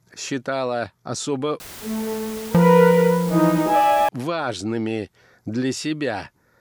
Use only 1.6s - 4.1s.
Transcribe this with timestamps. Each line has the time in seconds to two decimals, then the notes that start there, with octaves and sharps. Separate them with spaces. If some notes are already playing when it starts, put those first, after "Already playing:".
1.81 A3
2.55 F3 A#4 B4
3.29 E3 D#4
3.70 D5 E5 G#5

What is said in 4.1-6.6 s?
важными для себя